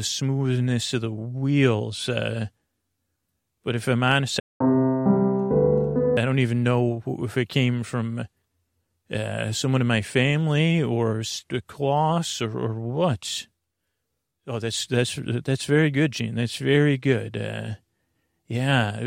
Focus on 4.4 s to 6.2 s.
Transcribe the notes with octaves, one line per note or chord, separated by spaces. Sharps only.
C3
G3
D2 B4
B3